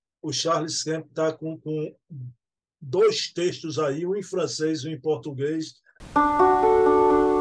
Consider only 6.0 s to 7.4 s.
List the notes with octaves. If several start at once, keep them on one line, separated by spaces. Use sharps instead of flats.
D4
F#4
A4
D4
D4